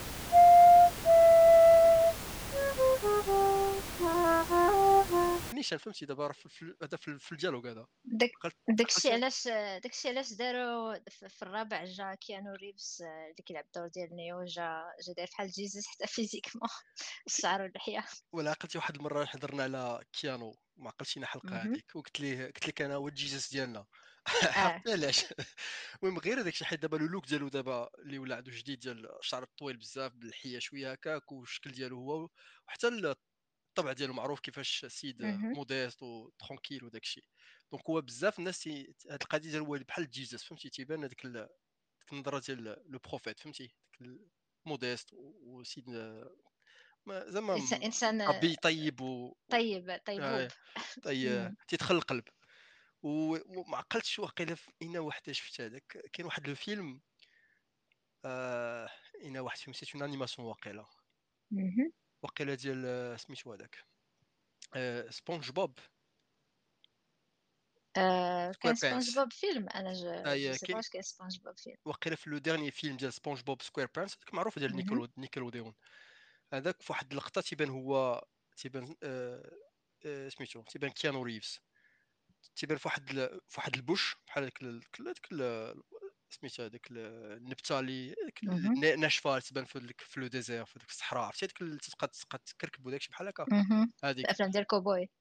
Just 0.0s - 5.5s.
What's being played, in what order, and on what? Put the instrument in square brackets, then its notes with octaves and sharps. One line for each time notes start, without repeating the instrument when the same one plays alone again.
[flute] F5
E5
C#5
C5
G#4
G4
F4
E4
F4
E4
F4
G#4
G4
F4